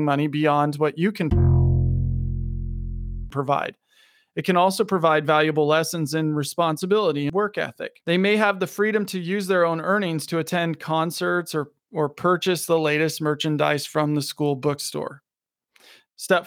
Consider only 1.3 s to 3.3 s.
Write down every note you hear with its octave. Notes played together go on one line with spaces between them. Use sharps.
F1 F4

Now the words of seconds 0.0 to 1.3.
money beyond what you can